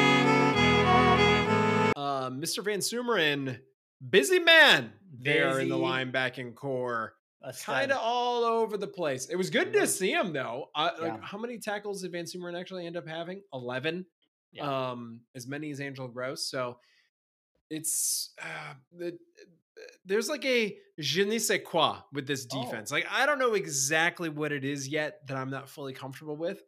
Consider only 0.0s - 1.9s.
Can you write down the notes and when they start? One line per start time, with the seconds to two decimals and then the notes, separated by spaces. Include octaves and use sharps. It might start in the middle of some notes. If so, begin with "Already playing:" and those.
Already playing: C#3 F#3 B3 G#4
0.24 A4
0.55 E2 B2 G#3 B3 G#4
0.86 F#4
1.16 G#4
1.46 A2 E3 G#3 B3 A4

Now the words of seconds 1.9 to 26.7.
Uh, Mr. Van Sumeren, busy man there in the Busy. linebacking core kind of all over the place. It was good to Mhm. see him though. Uh, like, how many tackles did Van Sumeren actually end up having? Eleven. Yeah. Um, as many as Angel Gross. So it's uh, the, there's like a je ne sais quoi with this Oh. defense. Like I don't know exactly what it is yet that I'm not fully comfortable with.